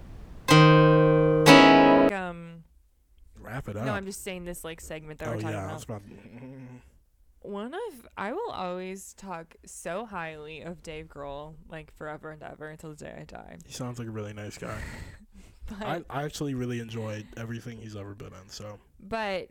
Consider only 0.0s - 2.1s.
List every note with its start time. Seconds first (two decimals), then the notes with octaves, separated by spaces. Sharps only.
0.48 D#3 C5
1.46 G#3 B3 C#4 D#4 E4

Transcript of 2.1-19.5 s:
um Wrap it up. no, I'm just saying this like segment that oh we're talking yeah, about. about. One of I will always talk so highly of Dave Grohl like forever and ever until the day I die. He sounds like a really nice guy. I, I actually really enjoyed everything he's ever been in. So but